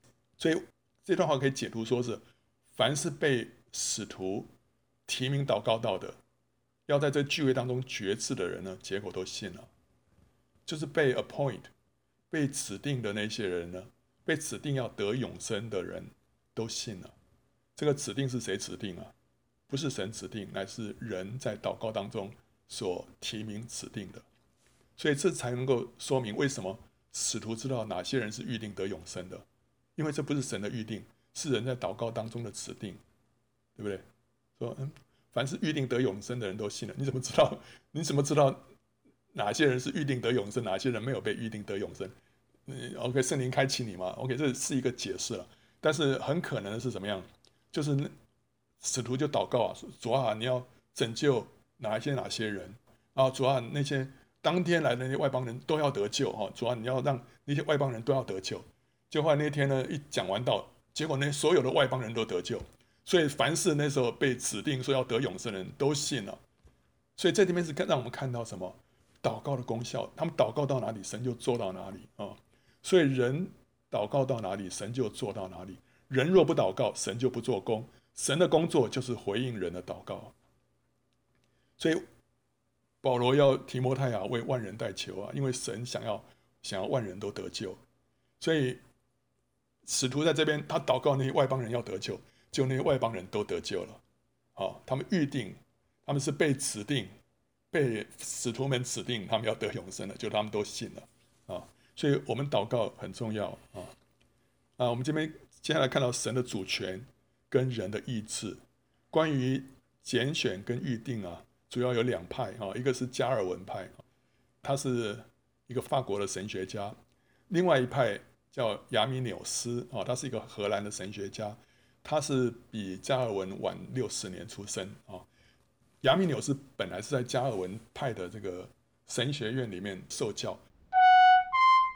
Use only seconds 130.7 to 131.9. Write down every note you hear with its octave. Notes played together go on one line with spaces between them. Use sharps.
F#5
C6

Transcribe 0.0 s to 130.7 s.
所以这段话可以解读说是，凡是被使徒提名祷告到的，要在这聚会当中决志的人呢，结果都信了，就是被 appoint 被指定的那些人呢，被指定要得永生的人都信了。这个指定是谁指定啊？不是神指定，乃是人在祷告当中所提名指定的。所以这才能够说明为什么使徒知道哪些人是预定得永生的，因为这不是神的预定，是人在祷告当中的指定，对不对？说嗯，凡是预定得永生的人都信了。你怎么知道？你怎么知道哪些人是预定得永生，哪些人没有被预定得永生？嗯，OK，圣灵开启你吗？OK，这是一个解释了。但是很可能是怎么样？就是那使徒就祷告啊，说主啊，你要拯救哪一些哪些人啊？主啊，那些当天来的那些外邦人都要得救哈！主啊，你要让那些外邦人都要得救。就后来那天呢，一讲完道，结果那所有的外邦人都得救。所以，凡是那时候被指定说要得永生的人都信了。所以，在这边是让我们看到什么？祷告的功效。他们祷告到哪里，神就做到哪里啊。所以，人祷告到哪里，神就做到哪里。人若不祷告，神就不做工。神的工作就是回应人的祷告。所以，保罗要提摩太啊为万人代求啊，因为神想要想要万人都得救。所以，使徒在这边他祷告那些外邦人要得救。就那些外邦人都得救了，啊，他们预定，他们是被指定，被使徒们指定，他们要得永生的，就他们都信了，啊，所以我们祷告很重要，啊，啊，我们这边接下来看到神的主权跟人的意志，关于拣选跟预定啊，主要有两派，啊，一个是加尔文派，他是一个法国的神学家，另外一派叫亚米纽斯，啊，他是一个荷兰的神学家。他是比加尔文晚六十年出生啊。亚米纽斯本来是在加尔文派的这个神学院里面受教，